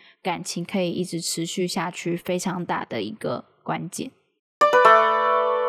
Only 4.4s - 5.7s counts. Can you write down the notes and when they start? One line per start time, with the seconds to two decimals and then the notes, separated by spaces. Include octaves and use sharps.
4.61 D5
4.73 B4
4.85 A3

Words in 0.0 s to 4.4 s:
感情可以一直持续下去非常大的一个关键。